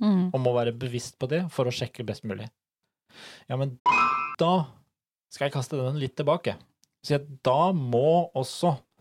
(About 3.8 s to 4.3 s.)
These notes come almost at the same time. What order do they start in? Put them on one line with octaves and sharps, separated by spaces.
B5 C6 D#7 D6 E6